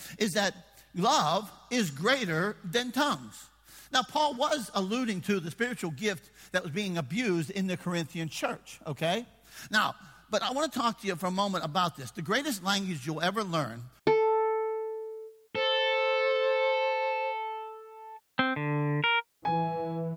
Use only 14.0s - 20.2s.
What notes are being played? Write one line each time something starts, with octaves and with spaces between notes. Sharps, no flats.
A4
A4 C5
C4
D3
A#4
E3 G#5